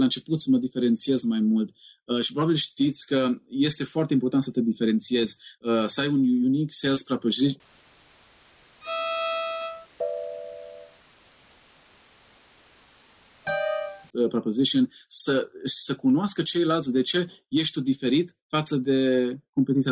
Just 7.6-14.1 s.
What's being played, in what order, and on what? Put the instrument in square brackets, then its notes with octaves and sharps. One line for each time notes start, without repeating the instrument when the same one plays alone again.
[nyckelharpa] E5 D#6
[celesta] B4 D5 E5
[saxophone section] D5 [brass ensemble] D#5 [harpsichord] G5